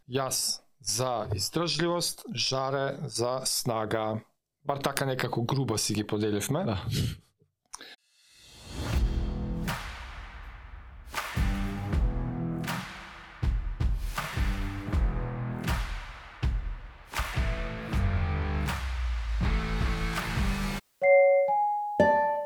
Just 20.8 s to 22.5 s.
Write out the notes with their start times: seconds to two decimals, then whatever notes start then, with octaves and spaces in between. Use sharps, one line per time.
21.02 C#5 F#5 C7
21.48 G#5
22.00 D5 A5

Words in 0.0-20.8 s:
Јас за издржливост, жаре за снага. Бар така некако грубо си ги поделивме. Да.